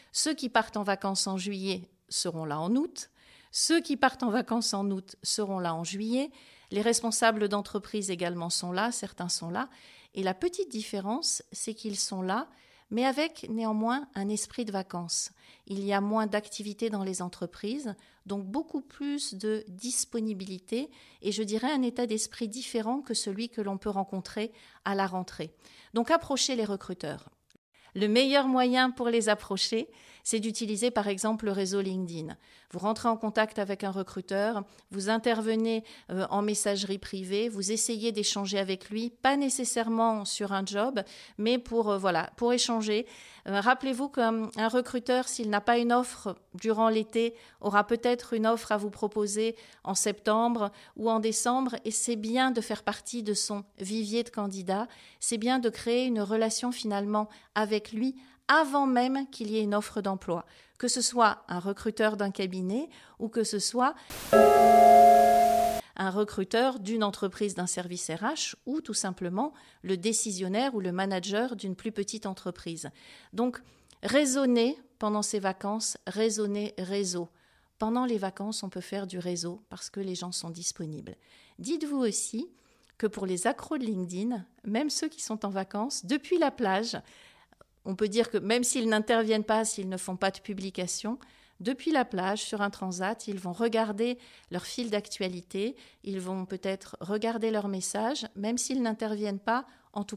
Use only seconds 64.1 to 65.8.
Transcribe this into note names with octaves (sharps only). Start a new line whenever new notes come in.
A3 G4 G#4 C#5 E5 F5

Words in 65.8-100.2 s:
un recruteur d'une entreprise d'un service RH ou tout simplement le décisionnaire ou le manager d'une plus petite entreprise. Donc, raisonner pendant ces vacances, raisonner réseau. Pendant les vacances, on peut faire du réseau parce que les gens sont disponibles. Dites-vous aussi que pour les accros de LinkedIn, même ceux qui sont en vacances, depuis la plage, on peut dire que même s'ils n'interviennent pas, s'ils ne font pas de publication, depuis la plage, sur un transat, ils vont regarder leur fil d'actualité, ils vont peut-être regarder leurs messages, même s'ils n'interviennent pas, en tout